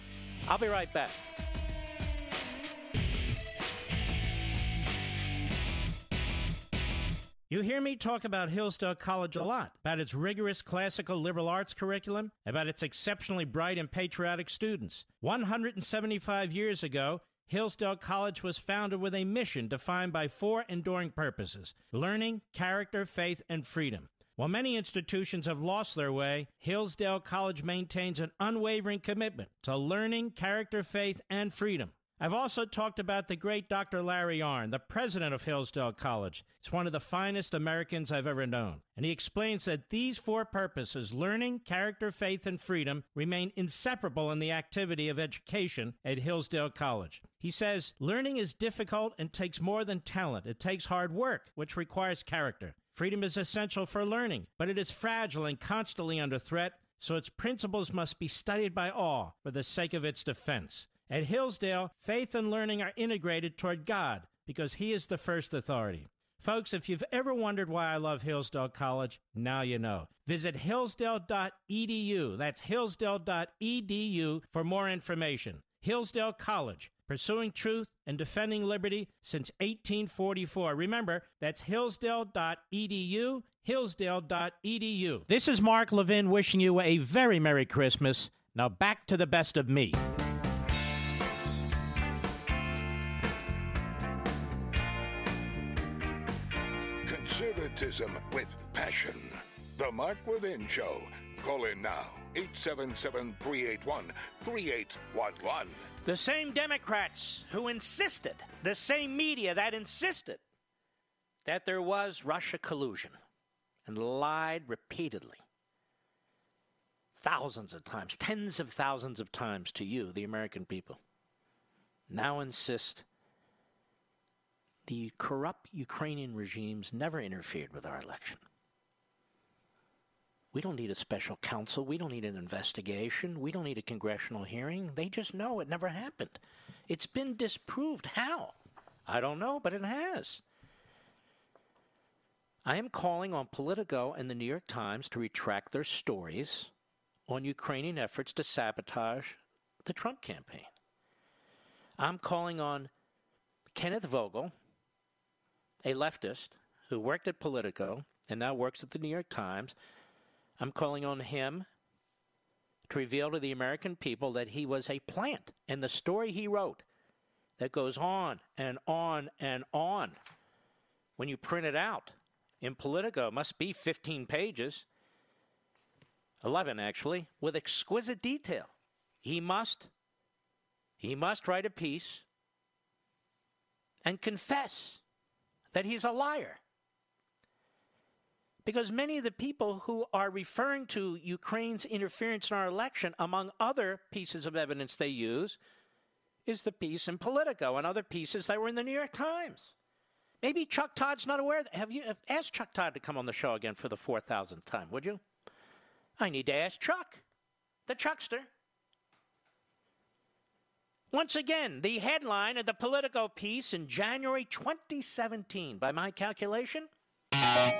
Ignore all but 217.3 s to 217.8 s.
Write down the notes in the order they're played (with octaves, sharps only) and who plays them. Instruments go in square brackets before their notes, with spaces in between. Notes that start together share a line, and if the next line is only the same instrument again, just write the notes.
[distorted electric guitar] C#3
[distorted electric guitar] B2 [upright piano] G#5
[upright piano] D#5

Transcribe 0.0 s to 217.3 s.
I'll be right back. You hear me talk about Hillsdale College a lot, about its rigorous classical liberal arts curriculum, about its exceptionally bright and patriotic students. 175 years ago, Hillsdale College was founded with a mission defined by four enduring purposes learning, character, faith, and freedom. While many institutions have lost their way, Hillsdale College maintains an unwavering commitment to learning, character, faith, and freedom. I've also talked about the great Dr. Larry Arnn, the president of Hillsdale College. It's one of the finest Americans I've ever known. And he explains that these four purposes learning, character, faith, and freedom remain inseparable in the activity of education at Hillsdale College. He says learning is difficult and takes more than talent, it takes hard work, which requires character. Freedom is essential for learning, but it is fragile and constantly under threat, so its principles must be studied by all for the sake of its defense. At Hillsdale, faith and learning are integrated toward God because He is the first authority. Folks, if you've ever wondered why I love Hillsdale College, now you know. Visit hillsdale.edu. That's hillsdale.edu for more information. Hillsdale College, pursuing truth and defending liberty since 1844. Remember, that's hillsdale.edu, hillsdale.edu. This is Mark Levin wishing you a very Merry Christmas. Now back to the best of me. Conservatism with passion. The Mark Levin Show. Call in now. 877 381 3811. The same Democrats who insisted, the same media that insisted that there was Russia collusion and lied repeatedly, thousands of times, tens of thousands of times to you, the American people, now insist the corrupt Ukrainian regimes never interfered with our election. We don't need a special counsel. We don't need an investigation. We don't need a congressional hearing. They just know it never happened. It's been disproved. How? I don't know, but it has. I am calling on Politico and the New York Times to retract their stories on Ukrainian efforts to sabotage the Trump campaign. I'm calling on Kenneth Vogel, a leftist who worked at Politico and now works at the New York Times. I'm calling on him to reveal to the American people that he was a plant. And the story he wrote that goes on and on and on, when you print it out in Politico, must be 15 pages, 11 actually, with exquisite detail. He must, he must write a piece and confess that he's a liar. Because many of the people who are referring to Ukraine's interference in our election, among other pieces of evidence they use, is the piece in Politico and other pieces that were in the New York Times. Maybe Chuck Todd's not aware. Have you asked Chuck Todd to come on the show again for the 4,000th time, would you? I need to ask Chuck, the Chuckster. Once again, the headline of the Politico piece in January 2017, by my calculation,